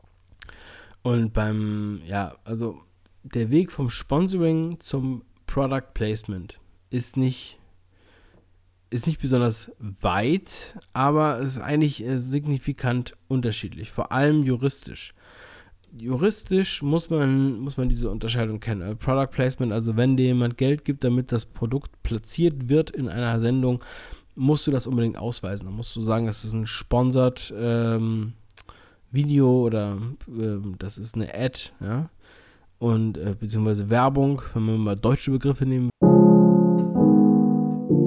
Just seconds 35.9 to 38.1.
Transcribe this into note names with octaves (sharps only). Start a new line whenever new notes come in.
C#3 F3 G#3 C#4
D#3 G#3 B3
D3 F3 A#3